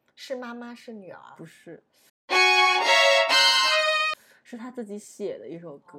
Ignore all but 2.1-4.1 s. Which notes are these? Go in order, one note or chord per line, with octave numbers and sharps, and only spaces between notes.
F#4 G#5 C#6
C#5 E5 F5 A#5
A#5 C6 E6 F#6 G6
D#5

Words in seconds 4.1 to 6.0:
是他自己写的一首歌。